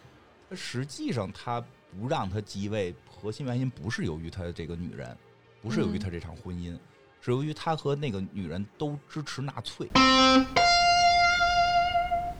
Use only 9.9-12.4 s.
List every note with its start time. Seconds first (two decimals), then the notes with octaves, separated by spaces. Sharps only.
9.96 C4
10.57 F5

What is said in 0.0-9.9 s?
他实际上他不让他继位，核心原因不是由于他这个女人，不是由于他这场婚姻，是由于他和那个女人都支持纳粹，